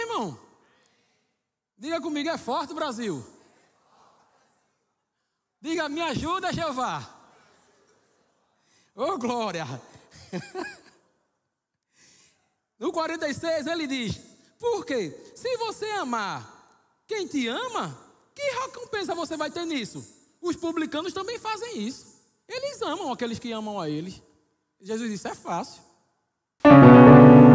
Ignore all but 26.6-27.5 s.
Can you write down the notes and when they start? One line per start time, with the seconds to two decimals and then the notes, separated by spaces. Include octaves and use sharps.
26.65 D4
26.70 C#3 C#4
26.82 B2 B3
26.94 C#3 C#4
27.06 D3 D4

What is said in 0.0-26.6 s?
irmão? Diga comigo, é forte, Brasil. Diga, me ajuda, Jeová. Oh, glória. no 46 ele diz: Por quê? Se você amar quem te ama, que recompensa você vai ter nisso? Os publicanos também fazem isso. Eles amam aqueles que amam a eles. Jesus disse: É fácil.